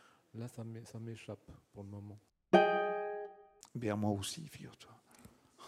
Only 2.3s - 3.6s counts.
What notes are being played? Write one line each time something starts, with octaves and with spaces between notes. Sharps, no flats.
G#4 D#5 G5